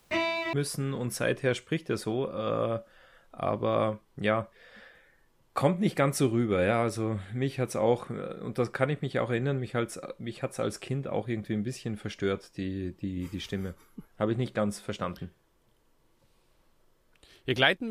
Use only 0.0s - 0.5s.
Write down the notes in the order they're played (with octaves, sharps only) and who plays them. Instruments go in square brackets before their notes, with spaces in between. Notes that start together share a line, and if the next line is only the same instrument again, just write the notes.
[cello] E4